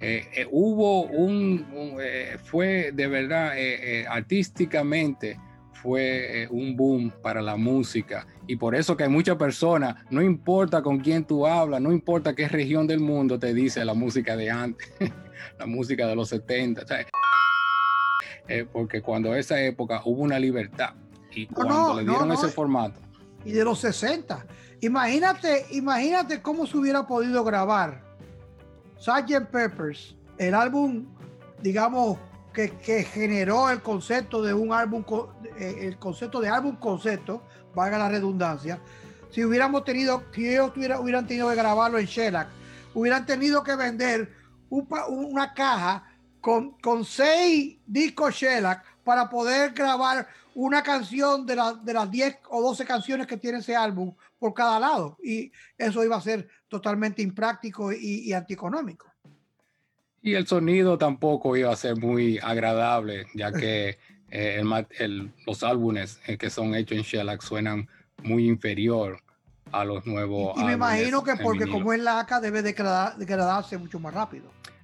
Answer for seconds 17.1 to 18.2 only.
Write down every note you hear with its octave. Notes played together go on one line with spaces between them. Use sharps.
C#6
F6
E6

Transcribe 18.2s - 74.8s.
eh, porque cuando esa época hubo una libertad y cuando le dieron ese formato. Y de los 60. Imagínate, imagínate cómo se hubiera podido grabar Sgt. Peppers, el álbum, digamos, que, generó el concepto de un álbum, eh, el concepto de álbum concepto, valga la redundancia, si hubiéramos tenido, si ellos hubieran tenido que grabarlo en Shellac, hubieran tenido que vender una caja con, con seis discos Shellac para poder grabar una canción de, de las 10 o 12 canciones que tiene ese álbum por cada lado. Y eso iba a ser totalmente impráctico y, anticonómico. Y el sonido tampoco iba a ser muy agradable, ya que eh, los álbumes eh, que son hechos en Shellac suenan muy inferior a los nuevos. Y, me imagino que porque como es laca debe degradarse mucho más rápido.